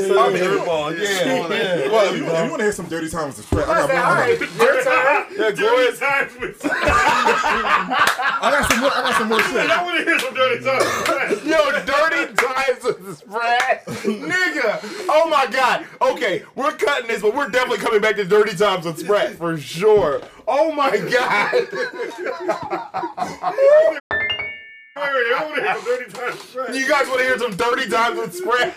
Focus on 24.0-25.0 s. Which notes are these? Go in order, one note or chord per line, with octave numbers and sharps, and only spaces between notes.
A6
C7
F7
C#7